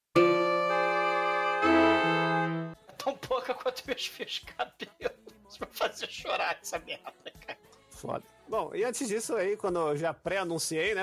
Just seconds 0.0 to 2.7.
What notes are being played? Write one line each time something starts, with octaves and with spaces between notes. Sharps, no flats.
F3 D5
G#4 C5
F2 E4 A4
E3